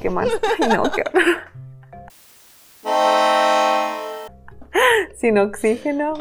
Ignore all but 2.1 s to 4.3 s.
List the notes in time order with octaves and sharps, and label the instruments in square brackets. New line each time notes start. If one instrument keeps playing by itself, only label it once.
[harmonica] A3 C4 D#4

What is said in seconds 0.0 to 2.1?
que más, Ay, no, qué horror.